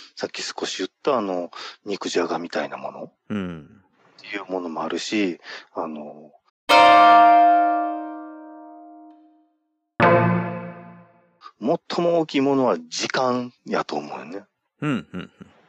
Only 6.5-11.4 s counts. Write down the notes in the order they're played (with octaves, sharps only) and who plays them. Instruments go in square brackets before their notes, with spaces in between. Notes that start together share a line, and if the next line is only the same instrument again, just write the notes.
[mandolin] D#4 C5 D5 F5
[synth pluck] A#2 F3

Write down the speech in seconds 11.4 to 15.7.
最も大きいものは時間やと思うよね。うん、うん、